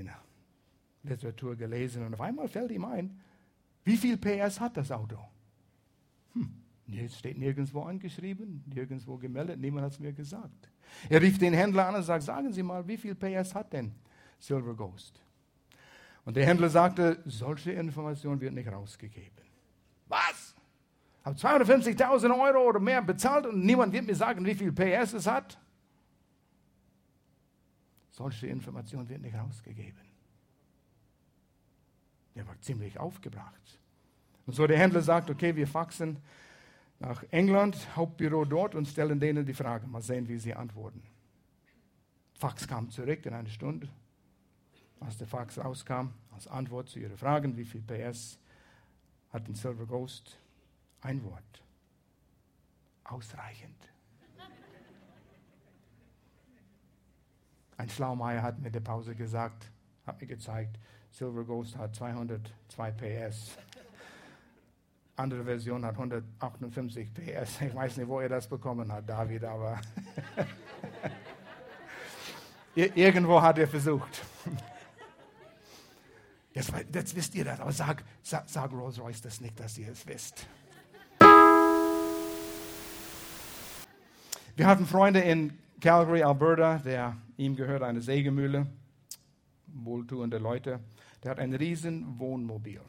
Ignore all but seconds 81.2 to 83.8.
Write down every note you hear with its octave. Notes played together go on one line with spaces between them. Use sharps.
E4 G#4